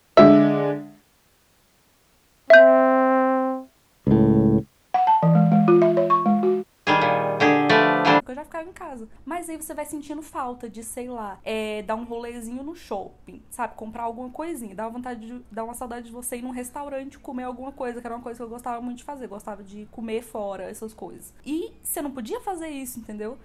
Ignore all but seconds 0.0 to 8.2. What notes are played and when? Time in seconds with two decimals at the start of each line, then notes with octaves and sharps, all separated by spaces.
0.17 D3 G#3 D4 E5
2.50 C4 E5 G6
4.07 C#2 A2
4.94 F#5
5.07 A5
5.23 E3
5.35 G#3
5.52 G#3
5.68 F4
5.82 E5
5.97 C#5
6.10 C#6
6.26 G#3
6.43 F#4
6.87 D#3 G3 G#4
7.01 A#2
7.40 D3 G4 G#4
7.69 F3 A3 B4 D5
8.05 A#2 D3 E3 G3 D4 C5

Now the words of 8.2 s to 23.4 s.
porque eu já ficava em casa. Mas aí você vai sentindo falta de, sei lá, é, dar um rolezinho no shopping, sabe? Comprar alguma coisinha. Dá uma vontade de. Dá uma saudade de você ir num restaurante comer alguma coisa, que era uma coisa que eu gostava muito de fazer. Gostava de comer fora, essas coisas. E você não podia fazer isso, entendeu?